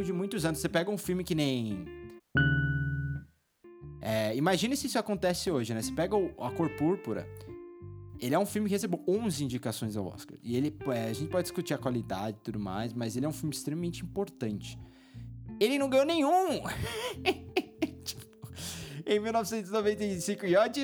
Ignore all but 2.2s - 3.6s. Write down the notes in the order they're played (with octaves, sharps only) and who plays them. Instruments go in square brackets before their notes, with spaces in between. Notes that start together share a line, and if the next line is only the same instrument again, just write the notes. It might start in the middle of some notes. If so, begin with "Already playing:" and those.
[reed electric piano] D#2 C#3 F#6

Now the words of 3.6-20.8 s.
É, imagine se isso acontece hoje, né? Você pega o, A Cor Púrpura, ele é um filme que recebeu 11 indicações ao Oscar. E ele, é, a gente pode discutir a qualidade e tudo mais, mas ele é um filme extremamente importante. Ele não ganhou nenhum! em 1995. E ó, de